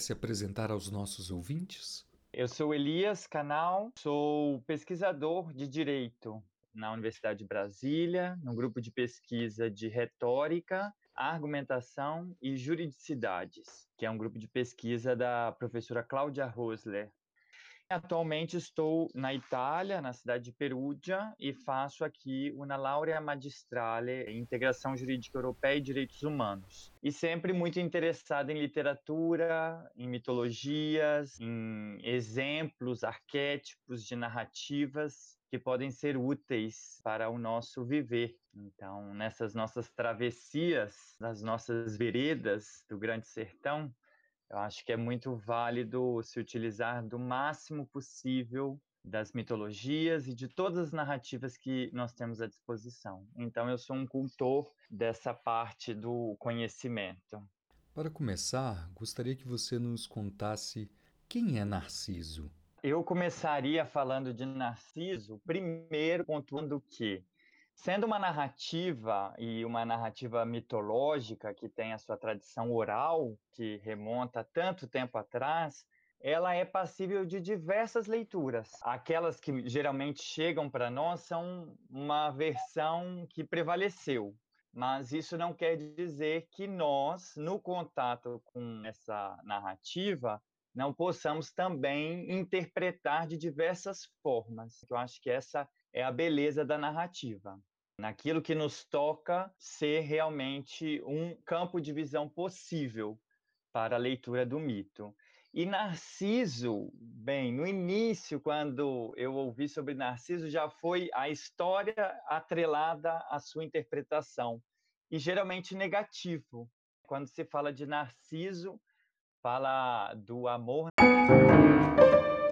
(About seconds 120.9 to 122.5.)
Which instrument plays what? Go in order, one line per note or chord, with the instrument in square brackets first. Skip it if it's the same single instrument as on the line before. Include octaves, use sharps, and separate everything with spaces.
[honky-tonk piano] B3 G#5 C#7
D#2 G#2 C3
G#1 D2
C5 D5
D5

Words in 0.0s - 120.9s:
se apresentar aos nossos ouvintes? Eu sou Elias Canal, sou pesquisador de direito na Universidade de Brasília, no grupo de pesquisa de retórica, argumentação e juridicidades, que é um grupo de pesquisa da professora Cláudia Rosler, Atualmente estou na Itália, na cidade de Perugia, e faço aqui uma laurea magistrale em integração jurídica europeia e direitos humanos. E sempre muito interessado em literatura, em mitologias, em exemplos, arquétipos de narrativas que podem ser úteis para o nosso viver. Então, nessas nossas travessias, nas nossas veredas do Grande Sertão, eu acho que é muito válido se utilizar do máximo possível das mitologias e de todas as narrativas que nós temos à disposição. Então, eu sou um cultor dessa parte do conhecimento. Para começar, gostaria que você nos contasse quem é Narciso. Eu começaria falando de Narciso, primeiro pontuando que Sendo uma narrativa e uma narrativa mitológica que tem a sua tradição oral, que remonta tanto tempo atrás, ela é passível de diversas leituras. Aquelas que geralmente chegam para nós são uma versão que prevaleceu, mas isso não quer dizer que nós, no contato com essa narrativa, não possamos também interpretar de diversas formas. Eu acho que essa é a beleza da narrativa naquilo que nos toca ser realmente um campo de visão possível para a leitura do mito. E Narciso, bem, no início, quando eu ouvi sobre Narciso, já foi a história atrelada à sua interpretação, e geralmente negativo. Quando se fala de Narciso, fala do amor